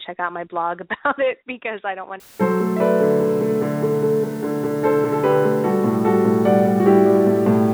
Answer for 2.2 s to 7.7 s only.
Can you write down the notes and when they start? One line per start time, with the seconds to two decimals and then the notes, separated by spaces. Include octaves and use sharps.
2.39 F#3 A4 C5
2.60 A3
2.76 E5
2.80 A3 B4 D5
3.00 D3
3.20 D3
3.41 A3
3.61 D3
3.82 D3
4.02 A3
4.23 A3
4.43 D3
4.64 D3
4.83 D3 A4 C5
5.04 D3
5.12 A4
5.23 D3 G4 B4
5.44 A3
5.64 G3 F#4 A4
5.84 A2
6.05 G3 F#4 A4
6.25 A2
6.45 G3 D5 F#5
6.65 G3
6.80 F#4
6.86 G3 E4 G4
7.06 G3
7.26 A2
7.46 A2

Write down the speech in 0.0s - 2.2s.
check out my blog about it because I don't want